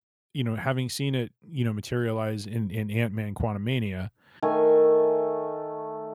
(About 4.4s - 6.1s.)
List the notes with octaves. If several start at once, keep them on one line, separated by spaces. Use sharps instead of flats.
D#3 A3 G#5